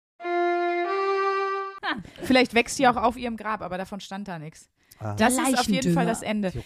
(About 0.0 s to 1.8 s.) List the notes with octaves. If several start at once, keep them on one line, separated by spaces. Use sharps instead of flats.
F4
G4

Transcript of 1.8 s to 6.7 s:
vielleicht wächst sie auch auf ihrem Grab, aber davon stand da nichts. Ah. Das ist auf jeden. Fall das Ende.